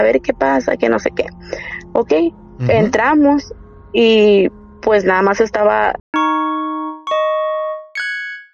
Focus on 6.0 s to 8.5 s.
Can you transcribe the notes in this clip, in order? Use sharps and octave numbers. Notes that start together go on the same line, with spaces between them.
D#4 C#6
D#5 C#6
F#6 G#6 C#7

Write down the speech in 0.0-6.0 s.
ver qué pasa, que no sé qué. Ok, entramos y pues nada más estaba